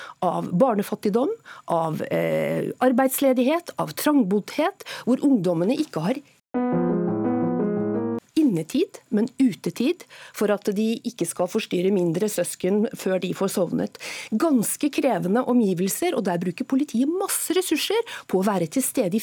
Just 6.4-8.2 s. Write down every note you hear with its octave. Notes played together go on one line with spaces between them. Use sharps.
B3
F3
G#3
A2
B3
F3
G#3
A2
A#3